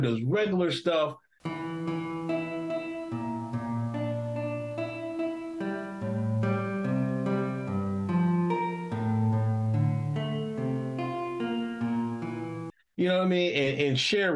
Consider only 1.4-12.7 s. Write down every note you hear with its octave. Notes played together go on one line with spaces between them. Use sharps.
E3
E3
E4
E4
A#2
A#2
D4
D4
E4
E4
G3
A2
G3
C3
G3
G2
F3
A#4
A2
A2
D3
A3
C3
F4
A#3
A#2
E3